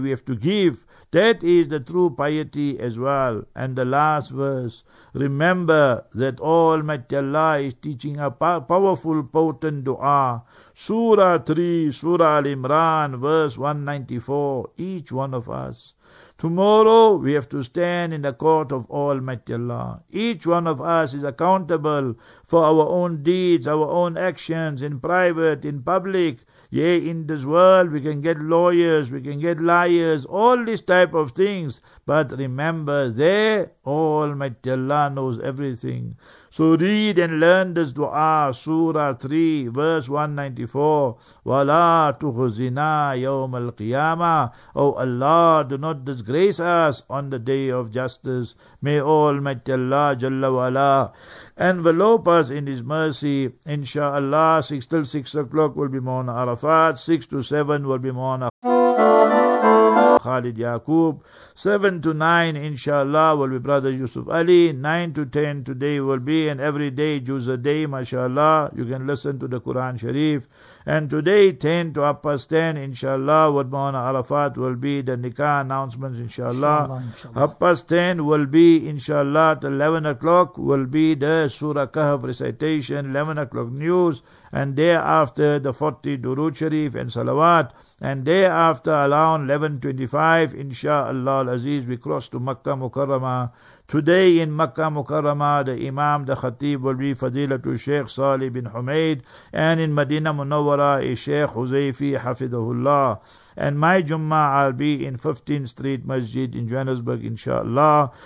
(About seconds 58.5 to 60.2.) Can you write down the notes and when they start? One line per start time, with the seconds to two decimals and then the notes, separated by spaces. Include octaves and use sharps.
58.64 B3 F4
58.97 A3 D4 F4 E5
59.20 E5
59.29 B3 F4 D5
59.62 A3 E4 C5
59.95 B3 D4 F4 F5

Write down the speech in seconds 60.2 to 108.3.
Khalid Yaqub, 7 to 9 Insha'Allah will be Brother Yusuf Ali, 9 to 10 today will be, and every day, Juz a day, mashallah, you can listen to the Quran Sharif. And today, 10 to up past 10, inshallah, what Mawna Arafat will be the nikah announcements, inshallah. Up past 10 will be, inshallah, at 11 o'clock will be the Surah Kahf recitation, 11 o'clock news, and thereafter the 40 Durud Sharif and Salawat, and thereafter around 11.25, inshallah Aziz, we cross to Makkah Mukarramah. Today in Makkah Mukarramah, the Imam, the Khatib will be Fadilatul Sheikh Salih bin Humaid, and in Medina Munawwara is Sheikh Huzaifi Hafidahullah. And my Jummah I'll be in 15th Street Masjid in Johannesburg, inshallah.